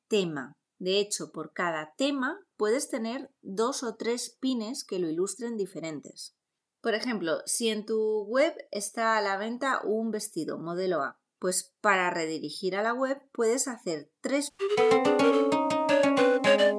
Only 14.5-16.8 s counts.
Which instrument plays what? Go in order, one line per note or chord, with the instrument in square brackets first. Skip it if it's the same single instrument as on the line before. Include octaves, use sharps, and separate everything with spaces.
[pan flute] G4
G#4
[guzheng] B3 [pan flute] A4
[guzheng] C4
[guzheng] D4 [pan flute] G#4
[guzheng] C#4 [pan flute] A#4
[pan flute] A4
[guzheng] D#4
D#4
[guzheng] D4 [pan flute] C#5
[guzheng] C#4
[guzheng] C4 [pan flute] B4
[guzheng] G#3 [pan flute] C#5
[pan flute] D5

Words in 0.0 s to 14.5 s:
tema, de hecho, por cada tema puedes tener dos o tres pines que lo ilustren diferentes. Por ejemplo, si en tu web está a la venta un vestido modelo A, pues para redirigir a la web puedes hacer tres